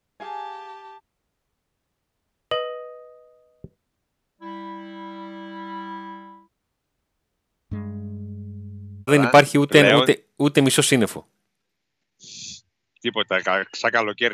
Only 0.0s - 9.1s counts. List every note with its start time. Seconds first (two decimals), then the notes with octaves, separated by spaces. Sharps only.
0.20 G4 G#4 F5 G#5 A5
2.51 B4 D#5
4.41 G3 E4
7.71 G2 G#3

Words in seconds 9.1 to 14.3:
δεν υπάρχει ούτε, ούτε, ούτε μισό σύννεφο. Τίποτα, σαν καλοκαίρι